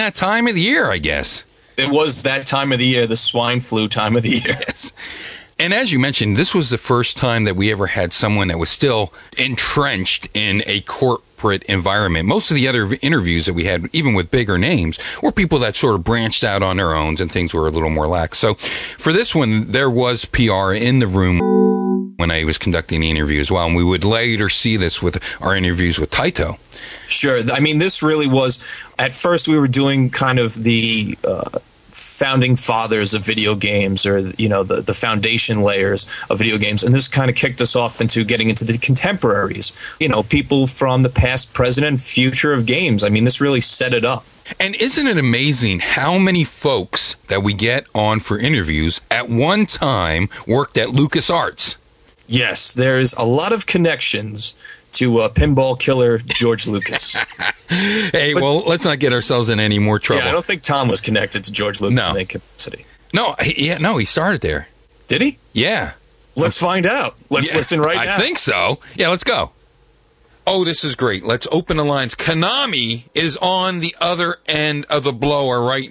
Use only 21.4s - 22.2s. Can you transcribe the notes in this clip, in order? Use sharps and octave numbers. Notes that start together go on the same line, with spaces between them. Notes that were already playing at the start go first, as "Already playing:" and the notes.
Already playing: G3 B3 F#4 A4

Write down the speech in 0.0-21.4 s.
that time of the year, I guess. It was that time of the year, the swine flu time of the year. Yes. And as you mentioned, this was the first time that we ever had someone that was still entrenched in a corporate environment. Most of the other interviews that we had, even with bigger names, were people that sort of branched out on their own and things were a little more lax. So for this one, there was PR in the room